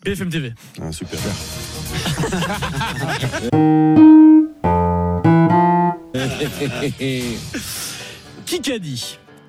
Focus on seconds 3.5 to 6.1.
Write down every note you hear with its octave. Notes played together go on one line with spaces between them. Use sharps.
D#3
D#4
F2
E3
F3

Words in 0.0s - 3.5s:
BFM TV. Ah, super.